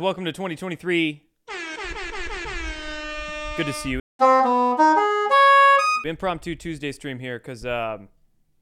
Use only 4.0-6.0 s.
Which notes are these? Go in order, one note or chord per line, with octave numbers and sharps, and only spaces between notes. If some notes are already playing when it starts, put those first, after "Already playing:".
C4
B3
D#4
G#4
C#5
D#6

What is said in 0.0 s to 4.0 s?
Welcome to 2023. Good to see you.